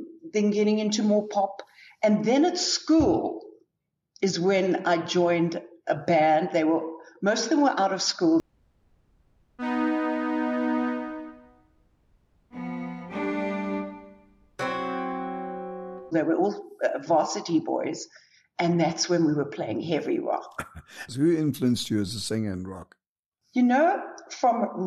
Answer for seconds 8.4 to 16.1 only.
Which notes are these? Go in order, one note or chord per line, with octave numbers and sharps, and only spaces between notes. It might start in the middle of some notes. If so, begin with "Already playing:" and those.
B3 D#4
F3 B3
G3 A3 D4 G4
F#3 C4 E4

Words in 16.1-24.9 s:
They were all uh, varsity boys. And that's when we were playing heavy rock. so who influenced you as a singer in rock? You know, from